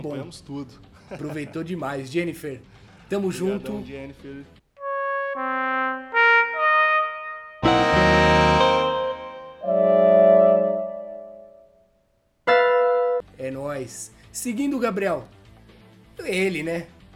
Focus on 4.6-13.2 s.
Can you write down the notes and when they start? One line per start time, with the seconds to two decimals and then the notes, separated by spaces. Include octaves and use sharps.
4.79 C#5
5.36 C4
6.15 A#4
6.56 D#5
7.63 B1 A#3 C4 D#4 E4 F#5
7.93 D#2 F#3
8.61 C5
9.63 F#3 G#3 D#4 C#5 D5 E5
12.47 B4 F5 E6 A6